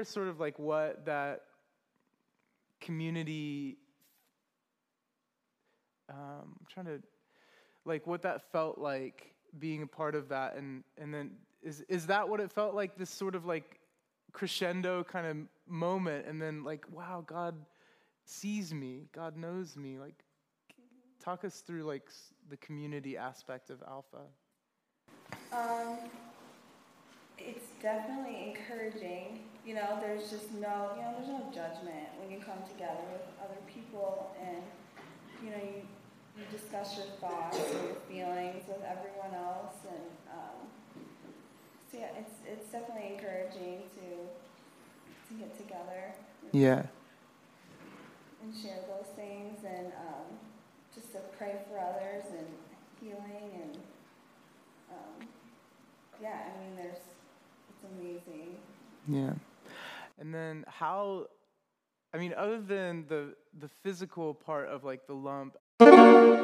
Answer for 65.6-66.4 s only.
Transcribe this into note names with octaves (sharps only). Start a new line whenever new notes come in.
A#3
D4
F#4
A#3